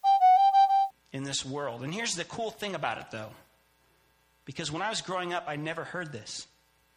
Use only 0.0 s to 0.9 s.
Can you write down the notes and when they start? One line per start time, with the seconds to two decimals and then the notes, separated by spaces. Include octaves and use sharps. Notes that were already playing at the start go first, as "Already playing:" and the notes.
0.04 G5
0.20 F#5
0.36 G5
0.53 G5
0.68 G5